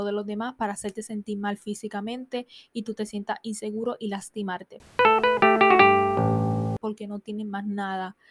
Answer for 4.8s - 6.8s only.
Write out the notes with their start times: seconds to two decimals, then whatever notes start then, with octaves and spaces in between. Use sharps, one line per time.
4.99 B4
5.05 A3 A4
5.23 B4
5.42 A3 G4
5.61 G4
5.70 F#4
5.79 G2 G4
6.17 A1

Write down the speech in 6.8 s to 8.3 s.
porque no tienen más nada